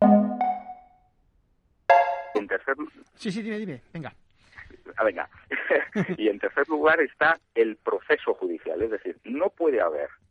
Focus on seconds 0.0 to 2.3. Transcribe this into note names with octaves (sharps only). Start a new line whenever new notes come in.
G#3 B3
F#5
C#5 F5 A5 A#5